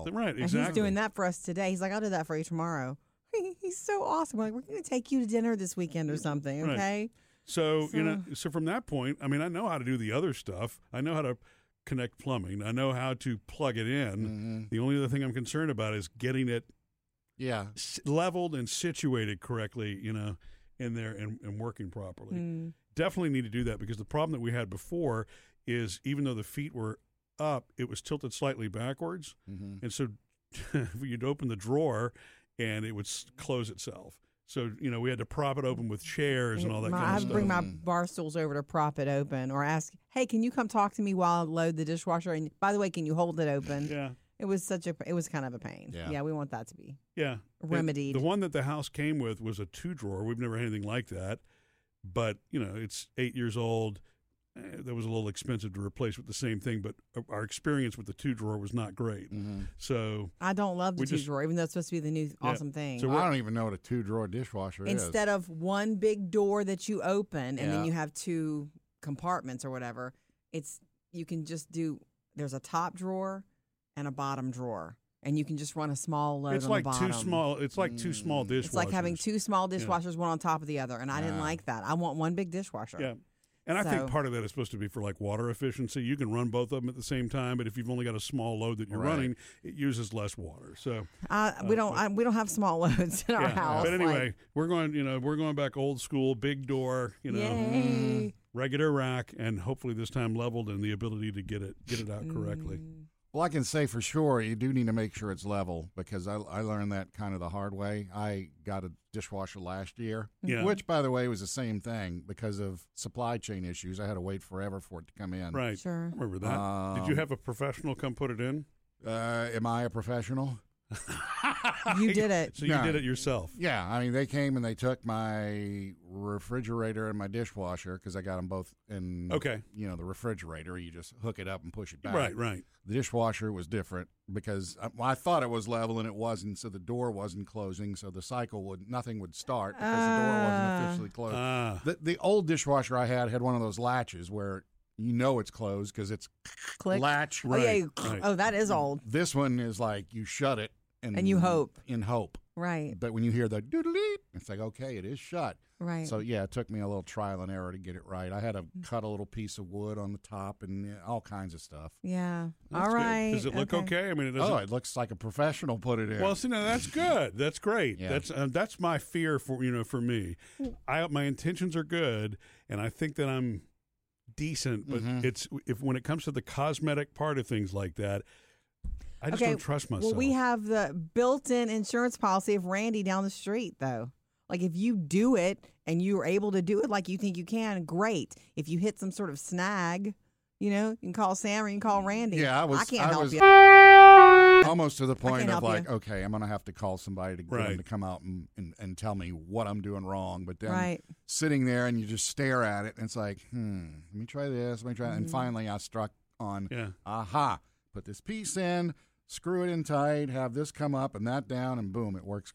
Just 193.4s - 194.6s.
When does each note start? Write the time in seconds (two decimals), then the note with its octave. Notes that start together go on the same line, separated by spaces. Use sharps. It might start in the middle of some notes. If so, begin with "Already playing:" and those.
Already playing: G4
194.17 F#4